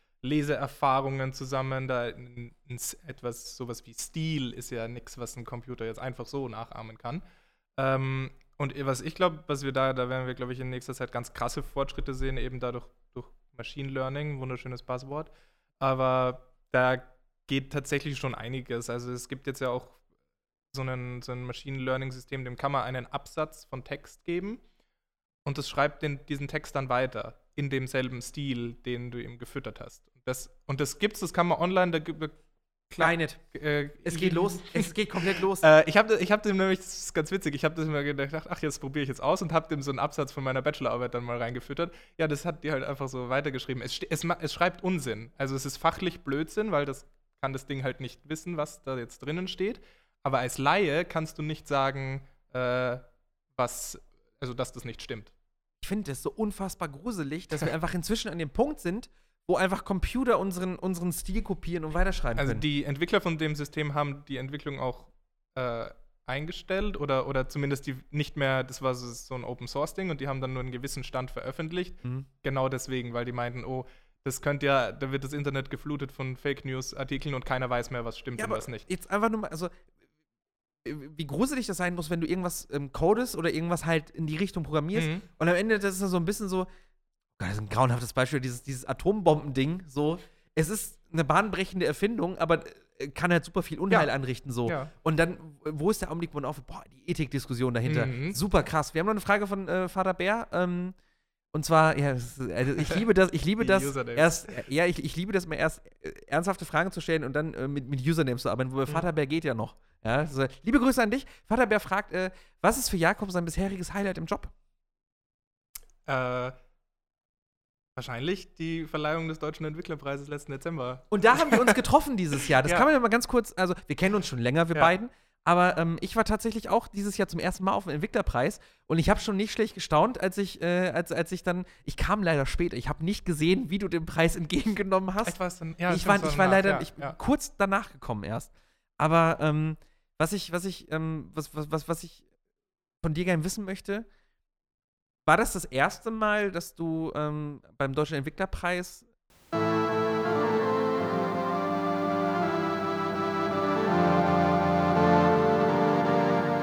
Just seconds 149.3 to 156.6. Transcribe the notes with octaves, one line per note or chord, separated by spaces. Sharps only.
A2 E3 E4
A2 E3
A2 E3 F4
D4
A#3
A3
A2 E3 C4
G2 F3
G2 F3 C4
D4
G2 F3
G2 F3
F4
G2 E3 E4
G2
E3
G2 E3 E4
G2 E3 D4
D4
A3
F2 D3 F3 G3
F2 D3 F3
F2 D3 F3
G3
F2 D3 F3 A3
G2 D3 F3
A3
G2 D3 F3 A#3
A3
A#3
G2 D3 F3 A#3
D3 F3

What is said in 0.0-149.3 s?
Leseerfahrungen zusammen. Da etwas, sowas wie Stil ist ja nichts, was ein Computer jetzt einfach so nachahmen kann. Ähm, und was ich glaube, was wir da, da werden wir, glaube ich, in nächster Zeit ganz krasse Fortschritte sehen, eben dadurch durch Machine Learning, wunderschönes Passwort. Aber da geht tatsächlich schon einiges. Also es gibt jetzt ja auch so ein, so ein Machine Learning System, dem kann man einen Absatz von Text geben und das schreibt den, diesen Text dann weiter in demselben Stil, den du ihm gefüttert hast. Und das, und das gibt's, das kann man online, da gibt Klar nicht. äh, Es geht los. Es geht komplett los. äh, ich habe ich hab dem nämlich, das ist ganz witzig, ich habe das immer gedacht, ach, jetzt probiere ich jetzt aus und habe dem so einen Absatz von meiner Bachelorarbeit dann mal reingefüttert. Ja, das hat die halt einfach so weitergeschrieben. Es, es, es schreibt Unsinn. Also es ist fachlich Blödsinn, weil das kann das Ding halt nicht wissen, was da jetzt drinnen steht. Aber als Laie kannst du nicht sagen, äh, was, also dass das nicht stimmt. Ich finde das so unfassbar gruselig, dass wir einfach inzwischen an dem Punkt sind, wo einfach Computer unseren, unseren Stil kopieren und weiterschreiben Also können. die Entwickler von dem System haben die Entwicklung auch äh, eingestellt oder, oder zumindest die nicht mehr, das war so, so ein Open Source Ding und die haben dann nur einen gewissen Stand veröffentlicht. Mhm. Genau deswegen, weil die meinten, oh, das könnte ja, da wird das Internet geflutet von Fake News Artikeln und keiner weiß mehr, was stimmt Ja, und was nicht. jetzt einfach nur mal, also wie gruselig das sein muss, wenn du irgendwas ähm, codest oder irgendwas halt in die Richtung programmierst Mhm. und am Ende das ist dann so ein bisschen so, Gott, das ist ein grauenhaftes Beispiel, dieses, dieses Atombombending, so, es ist eine bahnbrechende Erfindung, aber äh, kann halt super viel Unheil Ja. anrichten, so. Ja. Und dann, wo ist der Augenblick, wo man auf, boah, die Ethikdiskussion dahinter, Mhm. super krass. Wir haben noch eine Frage von äh, Vater Bär, ähm, und zwar, ja, ist, also ich liebe das, ich liebe das erst, ja, ich, ich liebe das mal erst äh, ernsthafte Fragen zu stellen und dann äh, mit, mit Usernames zu arbeiten, wobei Mhm. Vater Bär geht ja noch. Ja, also, liebe Grüße an dich. Vater Bär fragt, äh, was ist für Jakob sein bisheriges Highlight im Job? Äh, wahrscheinlich die Verleihung des Deutschen Entwicklerpreises letzten Dezember. Und da haben wir uns getroffen dieses Jahr. Das Ja. kann man ja mal ganz kurz, also wir kennen uns schon länger, wir Ja. beiden, Aber ähm, ich war tatsächlich auch dieses Jahr zum ersten Mal auf dem Entwicklerpreis und ich habe schon nicht schlecht gestaunt, als ich, äh, als, als ich dann, ich kam leider später, ich habe nicht gesehen, wie du den Preis entgegengenommen hast. War's dann- ja, ich war, ich war danach, leider, ja, ich ja. kurz danach gekommen erst. Aber ähm, was ich, was ich, ähm, was, was, was, was ich von dir gerne wissen möchte, war das das erste Mal, dass du ähm, beim Deutschen Entwicklerpreis